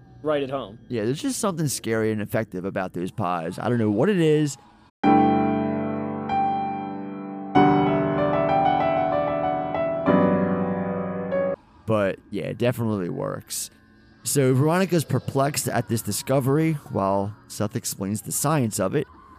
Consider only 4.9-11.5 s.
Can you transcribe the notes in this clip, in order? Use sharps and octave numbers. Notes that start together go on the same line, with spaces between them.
G2 D3 A3 E4 G5
G5
E1 D2 D3 G3 F#5
E5
D5
E5
G5
F#5
E5
F#5
D5
E5
F#5
E5
A1 G2 F#3 B3 D5
C#5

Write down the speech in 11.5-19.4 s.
but yeah, it definitely works. So Veronica's perplexed at this discovery while Seth explains the science of it.